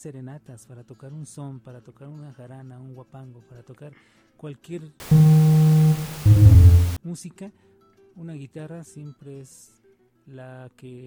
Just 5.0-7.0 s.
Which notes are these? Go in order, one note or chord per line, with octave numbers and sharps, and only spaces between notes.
D#3
G#2
G#2
F#2
F2